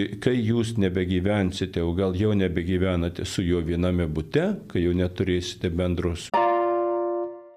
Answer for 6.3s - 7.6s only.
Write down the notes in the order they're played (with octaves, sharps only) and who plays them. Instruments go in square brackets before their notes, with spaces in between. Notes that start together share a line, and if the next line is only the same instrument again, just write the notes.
[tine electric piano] F4 D5 [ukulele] A#5